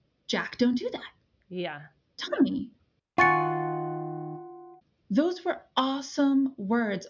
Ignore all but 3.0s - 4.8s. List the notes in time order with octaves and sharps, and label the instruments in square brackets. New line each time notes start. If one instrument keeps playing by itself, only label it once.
[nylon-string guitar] D#3 G#5 [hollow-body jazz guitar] F4 [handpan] F#5 [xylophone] C#6 A6 C#7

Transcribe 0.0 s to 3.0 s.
Jack, don't do that. Yeah. Tommy,